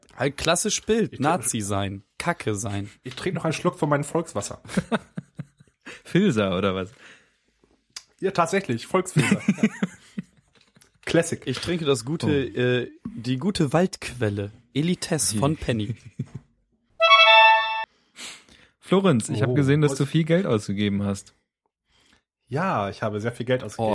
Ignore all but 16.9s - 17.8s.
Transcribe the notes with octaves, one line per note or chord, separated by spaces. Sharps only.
E5
C#6
E5
A5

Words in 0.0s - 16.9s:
halt klassisch Bild, Nazi sein, Kacke sein. Ich trinke noch einen Schluck von meinem Volkswasser. Filzer oder was? Ja, tatsächlich. Volksfilter. Ja. Classic. Ich trinke das gute, äh, die gute Waldquelle, Elites von Penny.